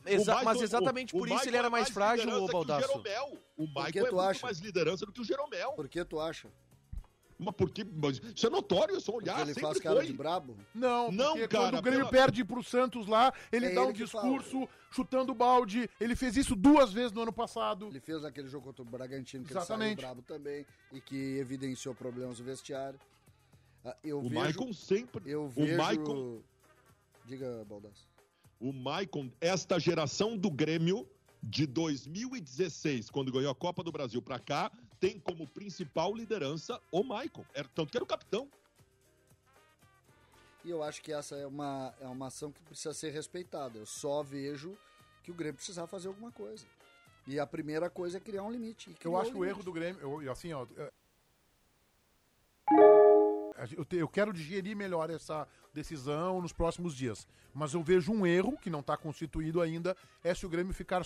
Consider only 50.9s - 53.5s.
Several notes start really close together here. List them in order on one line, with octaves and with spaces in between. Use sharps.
G#5 D#4 F5 G#4 D#5